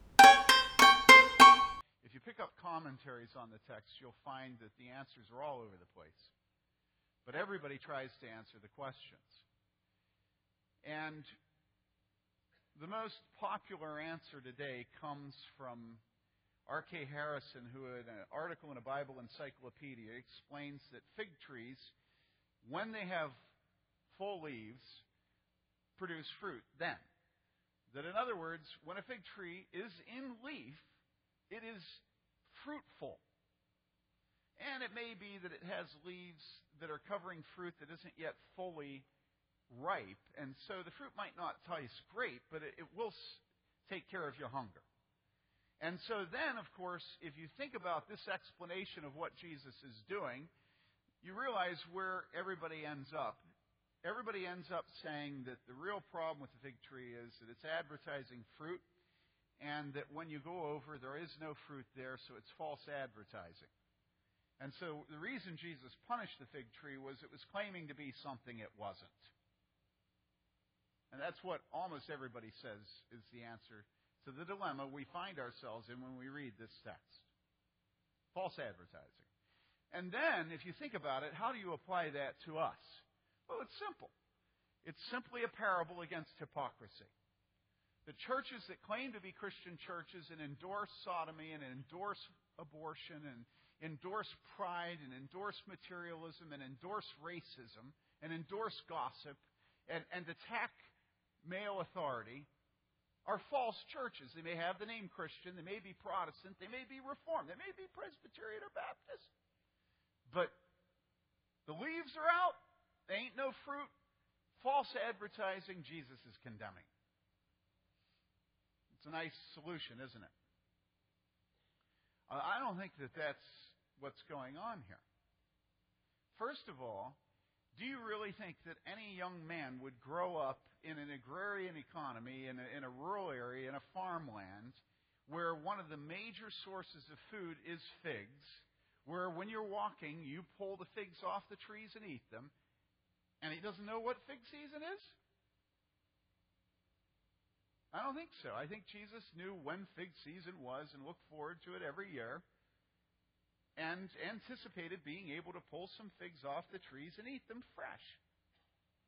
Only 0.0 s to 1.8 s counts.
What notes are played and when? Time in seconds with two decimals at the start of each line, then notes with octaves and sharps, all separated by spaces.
0.19 C#5 G5
0.49 C5
0.79 G5 C#6
1.09 C5
1.40 G5 C#6